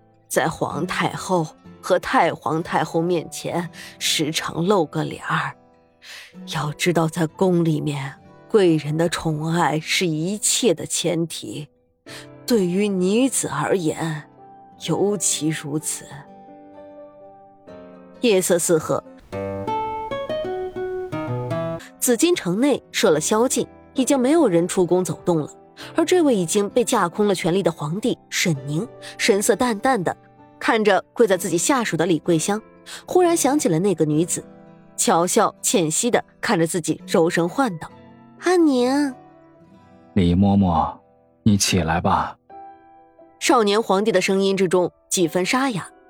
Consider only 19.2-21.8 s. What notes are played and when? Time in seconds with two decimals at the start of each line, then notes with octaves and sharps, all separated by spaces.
19.32 G2
19.67 A4
20.11 C#5
20.29 D#5
20.44 F#4
20.76 F#4
21.12 D#3
21.27 B2
21.50 E3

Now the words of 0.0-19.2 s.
在皇太后和太皇太后面前时常露个脸儿。”要知道，在宫里面，贵人的宠爱是一切的前提，对于女子而言，尤其如此。夜色四合，